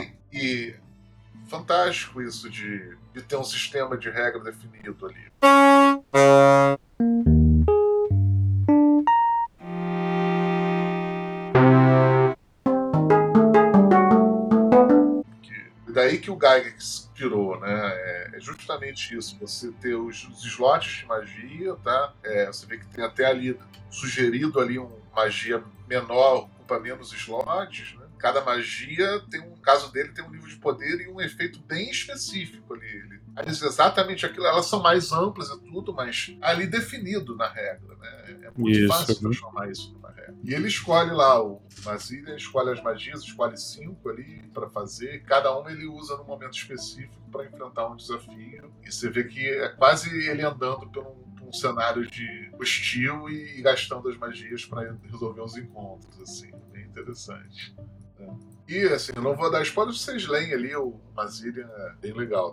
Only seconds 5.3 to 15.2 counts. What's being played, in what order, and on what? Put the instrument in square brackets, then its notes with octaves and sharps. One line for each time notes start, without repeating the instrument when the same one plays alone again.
[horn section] C#4
C#3
[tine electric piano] A#3
D#2
G#4
G2
D4
A#5
[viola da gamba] F3 D#4 G4
[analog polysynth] C3 [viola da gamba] E4 F#4
[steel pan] C4
D#3
G#4
A3
G#4
G3
F#4
A3
A3
B3
D4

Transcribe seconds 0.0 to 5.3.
Sim, e fantástico isso de, de ter um sistema de regra definido ali.